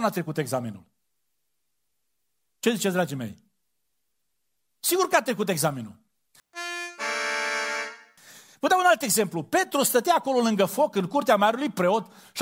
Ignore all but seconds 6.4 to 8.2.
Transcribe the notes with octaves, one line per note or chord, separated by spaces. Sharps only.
F4
A3 A#3 D4